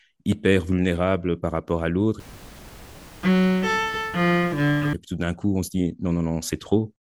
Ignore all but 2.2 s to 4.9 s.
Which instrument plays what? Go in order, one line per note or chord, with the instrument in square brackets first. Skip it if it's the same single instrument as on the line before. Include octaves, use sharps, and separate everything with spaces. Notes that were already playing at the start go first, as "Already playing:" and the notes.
[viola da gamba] F#3
A4
F3
D3